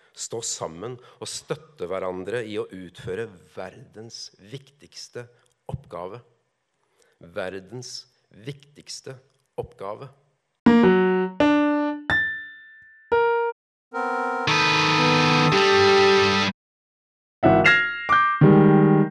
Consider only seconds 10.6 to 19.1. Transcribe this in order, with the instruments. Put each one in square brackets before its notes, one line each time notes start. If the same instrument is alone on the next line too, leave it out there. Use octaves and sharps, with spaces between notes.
[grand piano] A#3
F#3
D4
A6
A#4
[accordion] B3 C4 A#4
[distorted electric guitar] D#3 B4 [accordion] A4 D#6
[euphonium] B3
[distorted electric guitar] G2 G3 [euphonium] G4
[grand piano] G#1 E3 E5 F#5
F6 G#6 A#6 C7 E7 F7
D6 G6
D#3 G3 G#3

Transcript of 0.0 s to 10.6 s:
Stå sammen og støtte hverandre i å utføre verdens viktigste oppgave. Verdens viktigste oppgave.